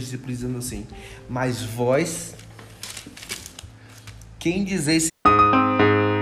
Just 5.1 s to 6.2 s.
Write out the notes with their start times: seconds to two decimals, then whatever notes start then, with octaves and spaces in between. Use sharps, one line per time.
5.25 G#2 D#6
5.39 D#6
5.53 C4
5.79 G#2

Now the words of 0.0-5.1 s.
discípulos dizendo assim: Mas vós, quem dizeis